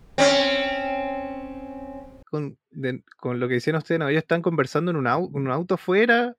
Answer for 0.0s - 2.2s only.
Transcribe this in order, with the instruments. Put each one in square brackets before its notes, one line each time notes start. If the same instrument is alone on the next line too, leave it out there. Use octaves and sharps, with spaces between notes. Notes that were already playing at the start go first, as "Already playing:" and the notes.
[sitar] C4 C#4